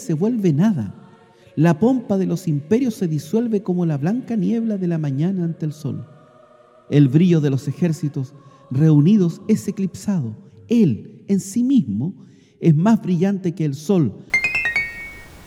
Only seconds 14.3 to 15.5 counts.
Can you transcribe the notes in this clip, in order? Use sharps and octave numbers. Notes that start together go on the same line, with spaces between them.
C7
D#7
E7
A#6
C#7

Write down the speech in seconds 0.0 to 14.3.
se vuelve nada. La pompa de los imperios se disuelve como la blanca niebla de la mañana ante el sol. El brillo de los ejércitos reunidos es eclipsado. Él en sí mismo es más brillante que el sol,